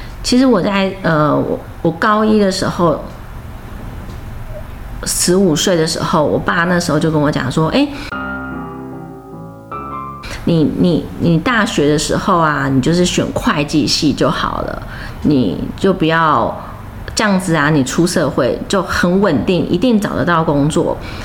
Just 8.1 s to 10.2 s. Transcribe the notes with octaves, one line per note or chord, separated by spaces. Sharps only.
C2 D#6 F6
C3 E3
A1
A2 E3
C#2 D6 E6
C6 D6